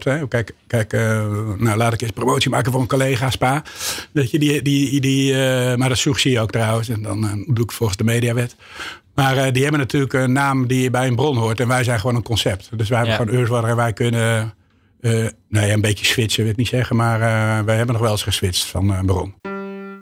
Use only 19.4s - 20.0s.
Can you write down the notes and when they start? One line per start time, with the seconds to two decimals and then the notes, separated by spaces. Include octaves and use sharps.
19.45 G3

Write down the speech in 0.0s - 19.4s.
Hè? Kijk, kijk nou, laat ik eens promotie maken voor een collega Spa. Dat je die, die, die, maar dat zoek zie je ook trouwens. En dan doe ik volgens de mediawet. Maar die hebben natuurlijk een naam die bij een bron hoort. En wij zijn gewoon een concept. Dus wij hebben gewoon Earthwater en wij kunnen... eh nou ja, een beetje switchen wil ik niet zeggen. Maar eh, wij hebben nog wel eens geswitcht van eh, bron.